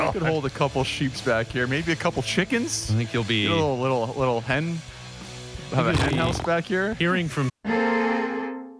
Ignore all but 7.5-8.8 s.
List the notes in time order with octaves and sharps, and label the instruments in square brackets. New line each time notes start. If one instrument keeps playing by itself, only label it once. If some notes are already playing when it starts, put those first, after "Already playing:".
[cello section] A#3 C4 G#4 A4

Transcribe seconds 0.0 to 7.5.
I could hold a couple sheeps back here. Maybe a couple chickens. I think you'll be a little little little hen. Have a hen house back here. hearing from